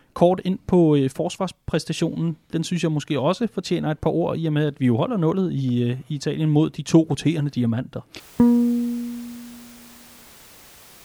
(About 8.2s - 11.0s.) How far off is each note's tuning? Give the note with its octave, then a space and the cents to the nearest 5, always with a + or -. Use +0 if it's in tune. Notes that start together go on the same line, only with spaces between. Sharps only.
A#3 +45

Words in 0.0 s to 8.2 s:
kort ind på øh, forsvarspræstationen. Den synes jeg måske også fortjener et par ord, i og med at vi jo holder nullet i, øh, i Italien mod de to roterende diamanter.